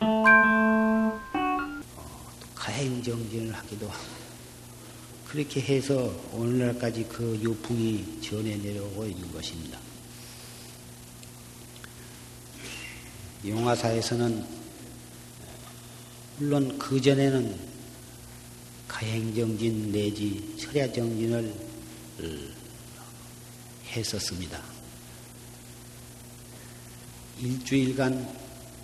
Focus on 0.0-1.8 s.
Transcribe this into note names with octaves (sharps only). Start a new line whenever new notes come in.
A3
C6 G6 D7
A3
D4 F#4
F6